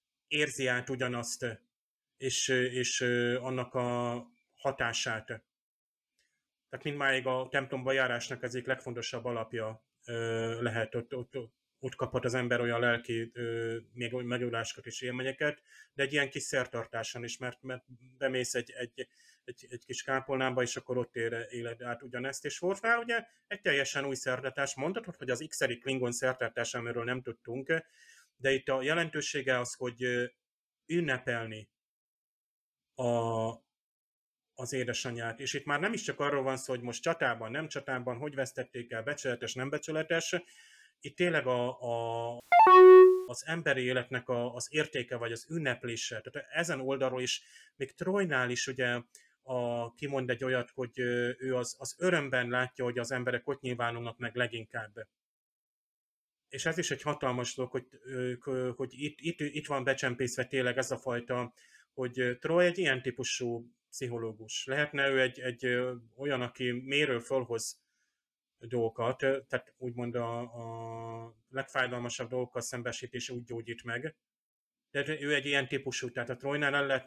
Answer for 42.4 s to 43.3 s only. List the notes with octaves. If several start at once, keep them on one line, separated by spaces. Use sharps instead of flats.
F5
A5
F#4